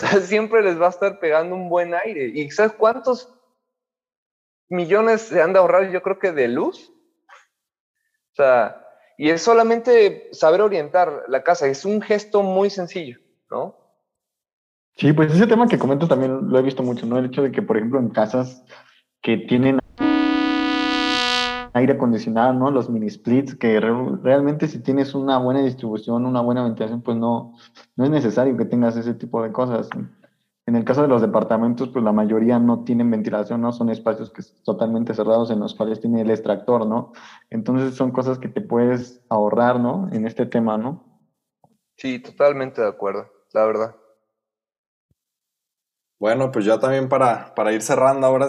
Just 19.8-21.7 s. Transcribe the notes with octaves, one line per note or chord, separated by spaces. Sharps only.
B3 C#4 D#4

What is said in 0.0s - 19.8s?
sea, siempre les va a estar pegando un buen aire. ¿Y sabes cuántos millones se han de ahorrar, yo creo que de luz? O sea, y es solamente saber orientar la casa. Es un gesto muy sencillo, ¿no? Sí, pues ese tema que comento también lo he visto mucho, ¿no? El hecho de que, por ejemplo, en casas que tienen